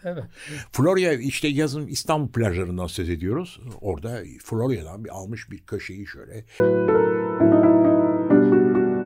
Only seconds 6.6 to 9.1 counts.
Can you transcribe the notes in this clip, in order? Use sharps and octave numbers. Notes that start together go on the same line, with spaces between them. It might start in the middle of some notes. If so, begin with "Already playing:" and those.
Already playing: A2 F#3 B4
A4
A#4
A2 F#3 E4
D#4
E4
D#4
B2 G3 D4
F#4
F#4